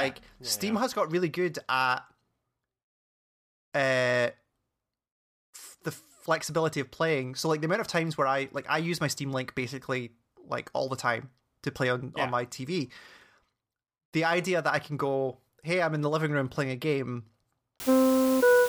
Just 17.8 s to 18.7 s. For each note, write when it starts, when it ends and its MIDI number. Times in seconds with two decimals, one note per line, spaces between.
17.87 18.37 60
18.42 18.64 71